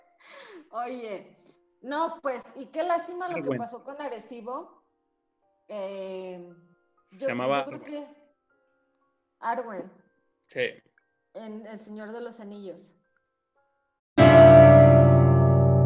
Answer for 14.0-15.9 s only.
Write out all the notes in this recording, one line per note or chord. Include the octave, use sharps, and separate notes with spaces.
F#2 C3 G3 D4 E4 F4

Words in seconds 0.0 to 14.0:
Oye, no, pues, y qué lástima lo Pero que bueno. pasó con Arecibo. Eh, Se llamaba yo creo que Arwen, Sí. en El Señor de los Anillos.